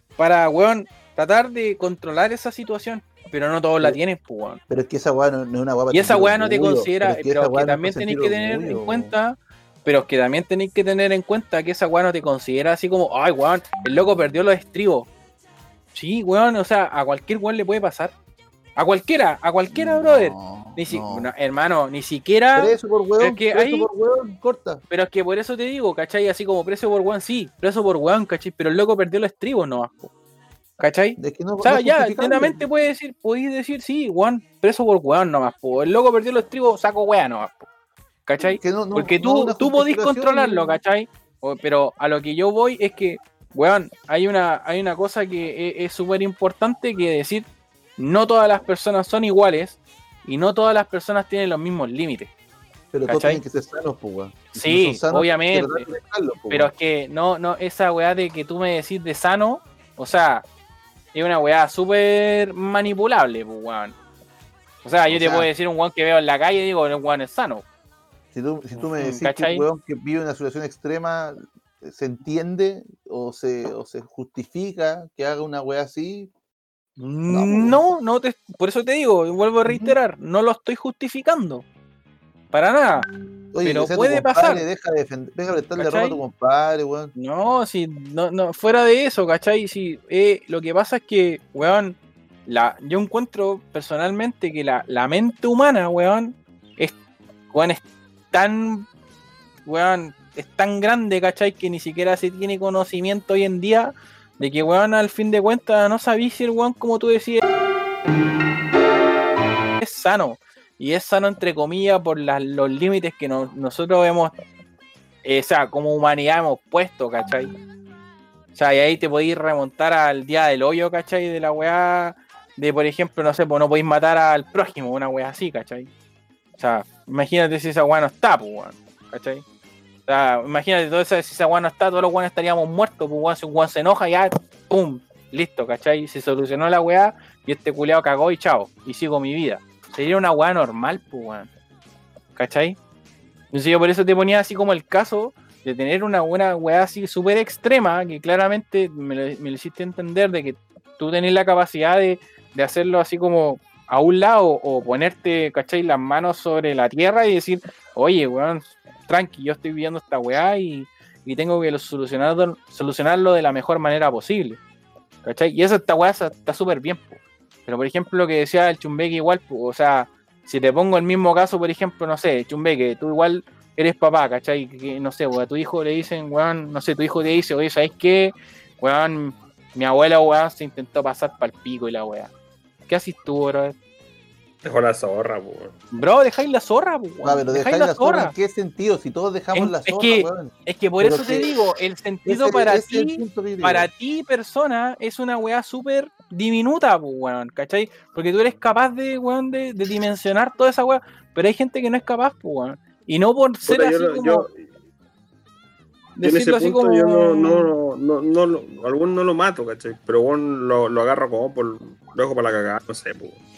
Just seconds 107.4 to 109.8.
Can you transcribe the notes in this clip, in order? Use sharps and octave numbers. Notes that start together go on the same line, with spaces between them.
G4 F5
D#3 F3
F6 A#6 C7 E7
C#4 F4 G4 A4 D#5
A2 B5